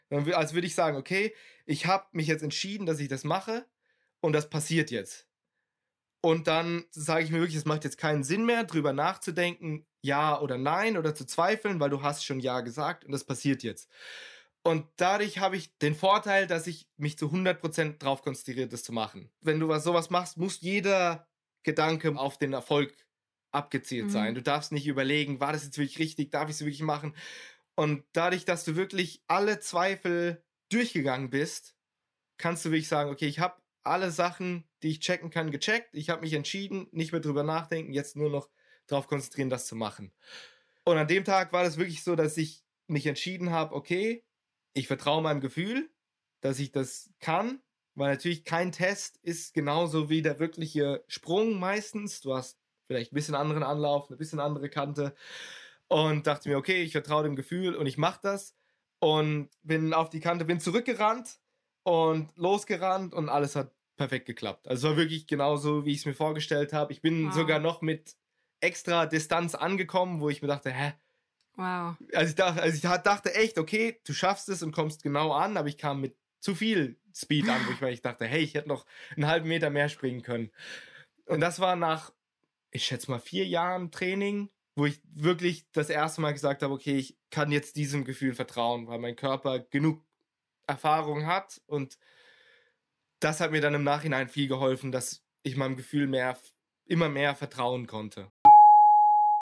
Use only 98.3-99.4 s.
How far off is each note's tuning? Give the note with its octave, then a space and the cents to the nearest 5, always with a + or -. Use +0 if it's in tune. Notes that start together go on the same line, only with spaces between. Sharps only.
G#5 +15